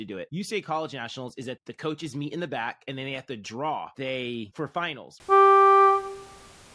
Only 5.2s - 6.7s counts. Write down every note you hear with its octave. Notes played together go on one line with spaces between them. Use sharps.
G4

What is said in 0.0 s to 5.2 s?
do it. UCA College Nationals is that the coaches meet in the back and then they have to draw. They, for finals,